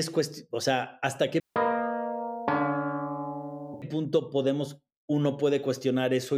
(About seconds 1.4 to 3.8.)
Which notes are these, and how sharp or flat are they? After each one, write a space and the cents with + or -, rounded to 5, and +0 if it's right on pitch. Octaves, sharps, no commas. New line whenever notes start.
A#3 +0 B4 +0 D#5 -20
D3 +0 C#4 +30 F5 +25